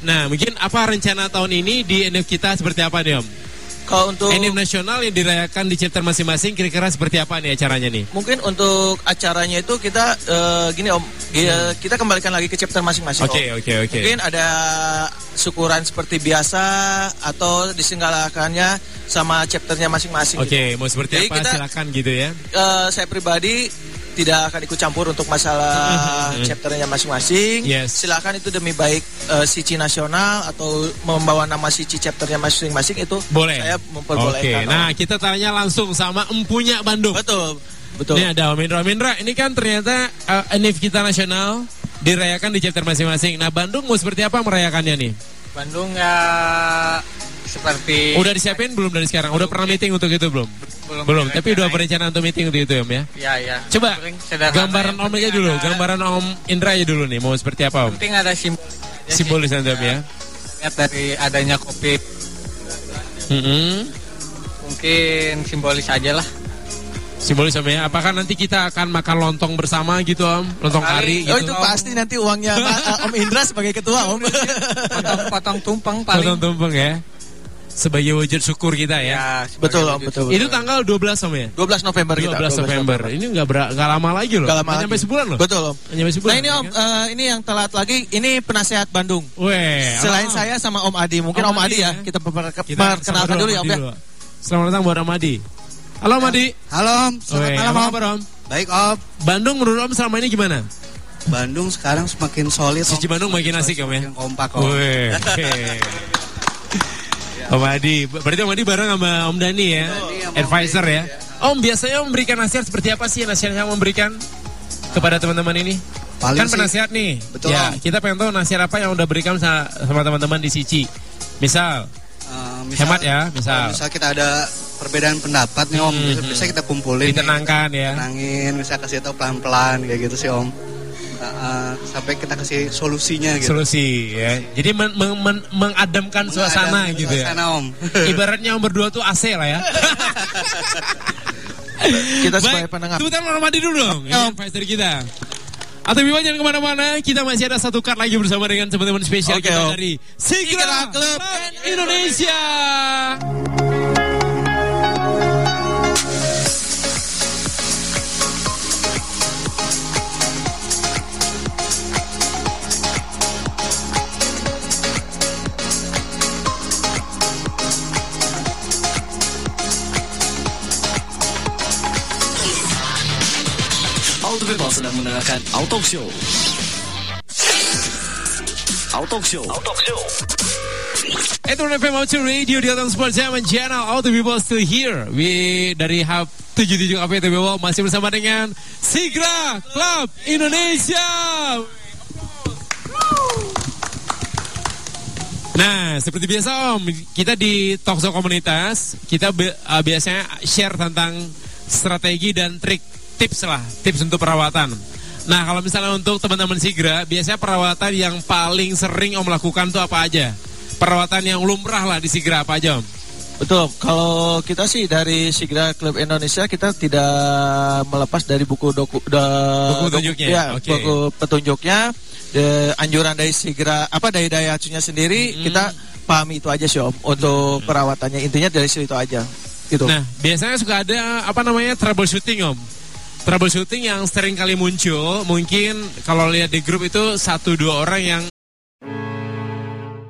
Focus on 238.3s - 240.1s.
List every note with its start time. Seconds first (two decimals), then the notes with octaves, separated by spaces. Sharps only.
238.83 A2 C#3 A3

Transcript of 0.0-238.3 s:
Nah mungkin apa rencana tahun ini di NF kita seperti apa nih Om? Kalau untuk NF nasional yang dirayakan di chapter masing-masing kira-kira seperti apa nih acaranya nih? mungkin untuk acaranya itu kita eh, gini Om, Gi- kita kembalikan lagi ke chapter masing-masing Oke oke oke. Mungkin ada syukuran seperti biasa atau disenggalakannya sama chapternya masing-masing. Oke, mau seperti Jadi apa kita- silakan gitu ya. Eh, saya pribadi tidak akan ikut campur untuk masalah chapternya masing-masing. Yes. Silakan itu demi baik eh, Sici nasional atau membawa nama Sici chapternya masing-masing itu Boleh. saya Oke, memperbolehkan. Om. nah kita tanya langsung sama empunya Bandung. betul, betul. Ini ada Om Indra. Om Indra, ini kan ternyata uh, NIF kita nasional dirayakan di chapter masing-masing. Nah Bandung mau seperti apa merayakannya nih? Bandung ya seperti Udah disiapin belum dari sekarang? Udah pernah meeting untuk itu belum? Belum Belum, tapi udah direncanain. berencana untuk meeting untuk itu Om ya? ya ya. Coba gambaran Om aja dulu, ada- gambaran Om Indra aja dulu nih. Mau seperti apa Om? Penting ada simbol. Simbolis nanti Om ya. Lihat dari adanya kopi mungkin simbolis aja lah. Simbolis Om ya. Apakah nanti kita akan makan lontong bersama gitu Om? Lontong kari Oh gitu? itu pasti nanti uangnya Ma- Om Indra sebagai ketua Om. Potong-potong tumpeng paling. Lontong tumpeng ya. Sebagai wujud syukur kita ya. Ya, betul Om, wujud betul. Itu tanggal 12 Om ya? 12 November 12 kita. November. Ini nggak ber- nggak lama lagi loh. Nggak lama nyampe lagi. sebulan loh. Betul Om. Nggak nyampe sebulan. Nah ini Om, ya kan? eh, ini yang telat lagi, ini penasehat Bandung. Weh, Selain saya sama Om Adi, mungkin Om Om, Adi Adi ya, ya. kita perkenalkan Kita perkenalkan sama dulu ya Om ya. Selamat datang buat Om Adi. Halo Om Adi. Halo Om, selamat malam apa Om. kabar Om? Baik Om, Bandung menurut Om selama ini gimana? Bandung sekarang semakin solid Cici. Bandung makin asik Om ya? Semakin kompak Om. Weh. oke. Om Adi, berarti Om Adi bareng sama Om Dani ya, advisor ya. Om biasanya Om memberikan nasihat seperti apa sih nasihat yang memberikan kepada teman-teman ini? Paling kan sih- penasihat nih. Betul, Ya, Om. kita pengen tahu nasihat apa yang udah berikan sa- sama teman-teman di Sici. Misal, Eh, misal- hemat ya, misal. Kalau misal kita ada perbedaan pendapat nih om, Hmm, bisa, hmm. bisa kita kumpulin. nih. Ditenangkan ya. Tenangin, bisa kasih tahu pelan-pelan kayak gitu sih om. Eh, sampai kita kasih solusinya gitu. solusi ya. Jadi men- men- men- mengademkan suasana Mengademkan gitu ya. suasana, Om. Ibaratnya om berdua tuh AC lah ya. Kita sebagai penengah. Tepuk tangan Rahmadi dulu dong. Ini advice dari kita. Atau Bima jangan ke mana-mana, kita masih ada satu card lagi bersama dengan teman-teman spesial Oke, kita dari Sigra Club Indonesia. Auto sedang mendengarkan Auto Show. Auto Show. Auto Show. Itu FM Auto Radio di atas Sport Zaman Channel Auto People still here. We dari Hub 77 Cafe TBW masih bersama dengan Sigra Club Indonesia. Nah, seperti biasa Om, kita di Talkshow Komunitas, kita uh, biasanya share tentang strategi dan trik, tips lah, tips untuk perawatan. Nah, kalau misalnya untuk teman-teman Sigra, biasanya perawatan yang paling sering Om lakukan tuh apa aja? Perawatan yang lumrah lah di Sigra apa aja Om? Betul, kalau kita sih dari Sigra Club Indonesia kita tidak melepas dari buku doku, da- Buku doku- petunjuknya, ya, oke. buku petunjuknya, de- anjuran dari Sigra apa dari Daihatsu-nya sendiri kita pahami itu aja sih Om untuk perawatannya intinya dari situ aja. Gitu. Nah, biasanya suka ada apa namanya troubleshooting om. Troubleshooting yang sering kali muncul, mungkin kalau lihat di grup itu satu dua orang yang